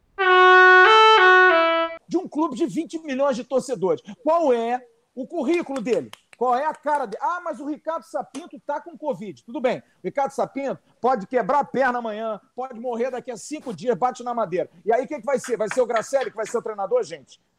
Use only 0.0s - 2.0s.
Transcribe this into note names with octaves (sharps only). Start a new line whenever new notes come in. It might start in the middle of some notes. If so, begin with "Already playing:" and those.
F#4
A4
F#4
E4